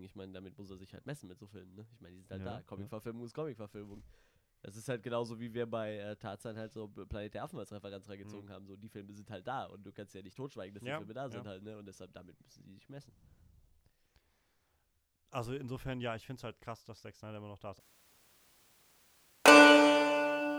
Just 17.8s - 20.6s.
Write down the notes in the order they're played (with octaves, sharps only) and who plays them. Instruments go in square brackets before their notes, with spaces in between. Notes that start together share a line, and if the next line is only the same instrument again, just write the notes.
[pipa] D3 D4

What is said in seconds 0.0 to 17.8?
Ich meine, damit muss er sich halt messen mit so Filmen. Ne? Ich meine, die sind halt Ja, da. Comic-Verfilmung ist Comic-Verfilmung. Das ist halt genauso, wie wir bei äh, Tarzan halt so Planet der Affen als Referenz reingezogen haben. So, die Filme sind halt da und du kannst ja nicht totschweigen, dass die Ja, Filme da sind ja. halt, ne? Und deshalb, damit müssen sie sich messen. Also insofern, ja, ich finde es halt krass, dass Zack Snyder immer noch da ist.